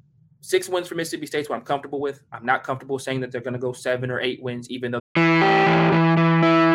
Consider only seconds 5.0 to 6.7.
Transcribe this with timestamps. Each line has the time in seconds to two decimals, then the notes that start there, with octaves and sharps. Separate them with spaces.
5.17 E3
5.42 G4
5.66 E3
5.92 E3
6.17 E3
6.43 E4